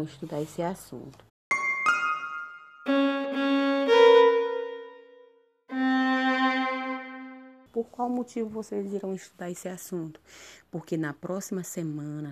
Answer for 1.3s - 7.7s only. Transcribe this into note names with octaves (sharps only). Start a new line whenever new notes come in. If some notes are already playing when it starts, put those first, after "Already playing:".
C#6 C7
D#6 F6
C#4
C#4
A#4 B4
C4 C5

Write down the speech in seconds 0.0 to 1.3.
estudar esse assunto.